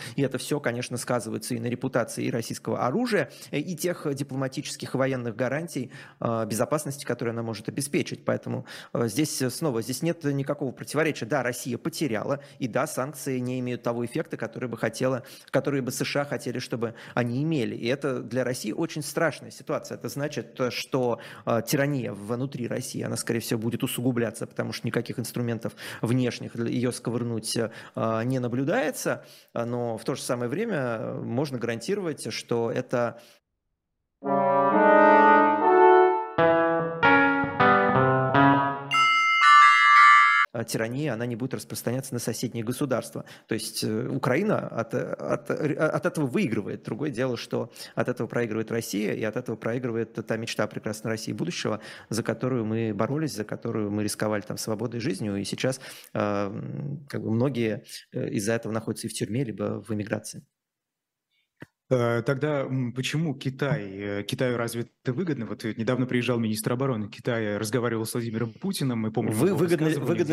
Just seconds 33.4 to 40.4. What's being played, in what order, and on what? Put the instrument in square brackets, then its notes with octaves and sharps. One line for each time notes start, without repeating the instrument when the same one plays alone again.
[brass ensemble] C#3 G3
A2 G#3 A3 D4 D#4
E4 F#4 A4
[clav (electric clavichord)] E3
C#4 A#4
G3 B3
C3
C#3
[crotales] E6 C7 F7
D6 E6 F#6 A6 A#6 C7
G#6 B6 C7 F7
F6 A6 B6 C#7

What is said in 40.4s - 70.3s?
тирания, она не будет распространяться на соседние государства. То есть э, Украина от, от, от этого выигрывает. Другое дело, что от этого проигрывает Россия, и от этого проигрывает та мечта прекрасной России будущего, за которую мы боролись, за которую мы рисковали там свободой жизнью, и сейчас э, как бы многие э, из-за этого находятся и в тюрьме, либо в эмиграции. Э, тогда почему Китай? Китаю разве это выгодно? Вот недавно приезжал министр обороны Китая, разговаривал с Владимиром Путиным, мы помним, вы выгодно, выгодно